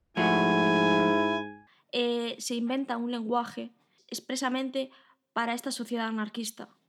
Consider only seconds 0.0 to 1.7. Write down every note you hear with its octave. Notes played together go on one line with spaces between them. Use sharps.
G#2 F3 A3 E4 F#4 G#5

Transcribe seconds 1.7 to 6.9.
eh, se inventa un lenguaje expresamente para esta sociedad anarquista.